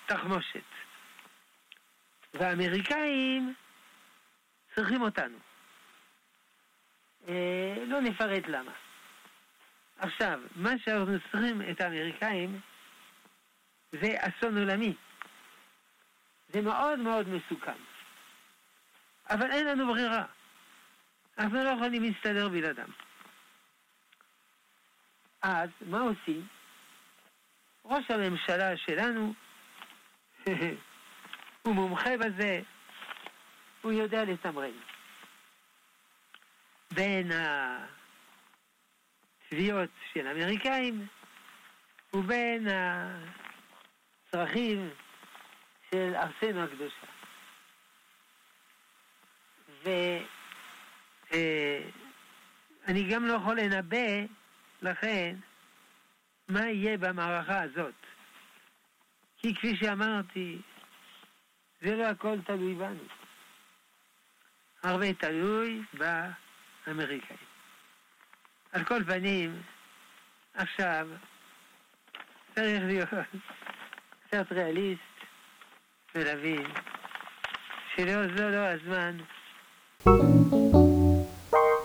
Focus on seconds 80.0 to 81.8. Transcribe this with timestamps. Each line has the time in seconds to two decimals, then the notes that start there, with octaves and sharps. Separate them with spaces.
80.06 A1 G3 F#4 A#4 C#6 E6
80.19 A#2 E3 C#4 D4
80.52 A3 C#4
80.72 F2 D4 F#4
81.53 A#4 D#5 G5 C6 C#6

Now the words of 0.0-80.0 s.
תחמושת. והאמריקאים צריכים אותנו. אה, לא נפרט למה. עכשיו, מה שאנחנו צריכים את האמריקאים זה אסון עולמי. זה מאוד מאוד מסוכן. אבל אין לנו ברירה. אנחנו לא יכולים להסתדר בלעדם. אז מה עושים? ראש הממשלה שלנו הוא מומחה בזה, הוא יודע לתמרן. בין התביעות של האמריקאים ובין הצרכים של ארצנו הקדושה. ואני אה, גם לא יכול לנבא לכן מה יהיה במערכה הזאת. כי כפי שאמרתי, זה לא הכל תלוי בנו. הרבה תלוי באמריקאים. על כל פנים, עכשיו צריך להיות קצת ריאליסט ולהבין שלא זה לא הזמן